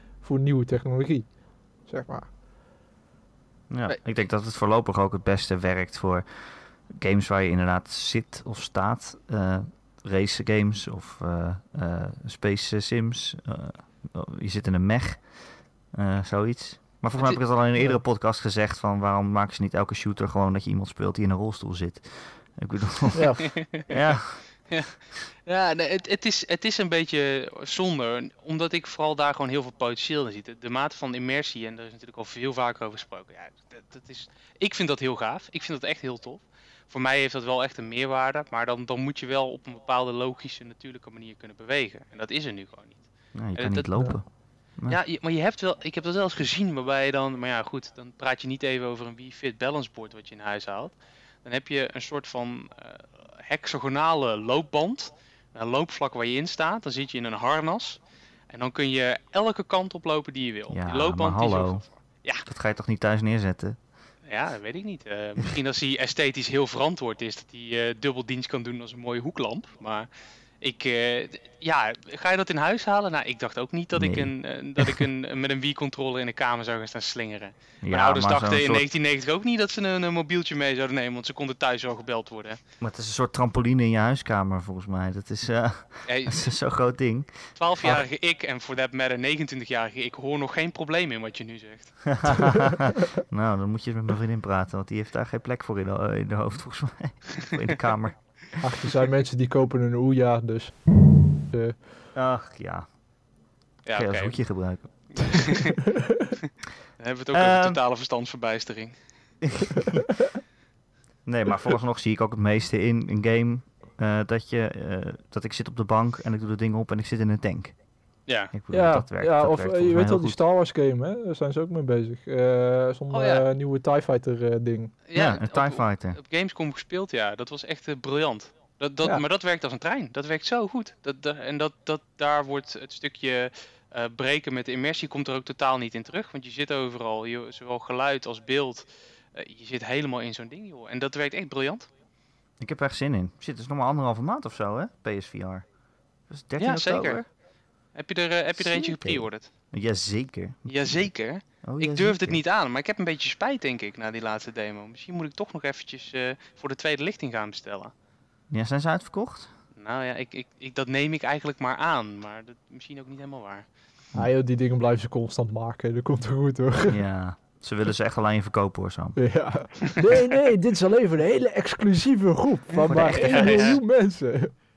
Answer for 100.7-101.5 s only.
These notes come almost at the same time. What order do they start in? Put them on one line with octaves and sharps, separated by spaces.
E3 G#3 F#2 D3